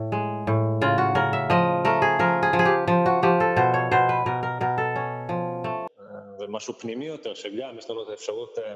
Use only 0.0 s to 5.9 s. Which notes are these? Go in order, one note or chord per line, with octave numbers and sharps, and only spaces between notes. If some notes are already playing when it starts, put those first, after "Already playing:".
Already playing: A2
G#3
A2
C#3 F4
F#4
C#3 A#4
E5
F3 D#5
A3 A#4
G#4
F3 A#4
G#4
F3
G#4
G4
F3
F#4
F3 G4
A4
B2 C5
C#5
B2 C5
B4
B2 A#4
A#4
B2 A#4
A4
C#4
F3
A3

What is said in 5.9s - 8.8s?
זה משהו פנימי יותר, שגם יש לנו את האפשרות